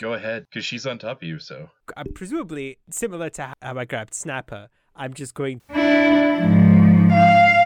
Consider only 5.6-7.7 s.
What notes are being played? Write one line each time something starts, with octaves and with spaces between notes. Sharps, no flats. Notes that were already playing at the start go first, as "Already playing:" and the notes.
D4 E4
G#2 F3
F5